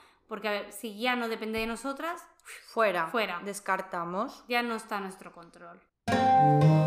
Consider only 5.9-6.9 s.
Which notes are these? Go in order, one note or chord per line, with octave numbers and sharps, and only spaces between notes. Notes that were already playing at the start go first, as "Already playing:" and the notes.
A#3
C4
D3
D#3 C4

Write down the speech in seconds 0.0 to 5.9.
porque a ver, si ya no depende de nosotras, Fuera. Fuera. Descartamos. ya no está a nuestro control.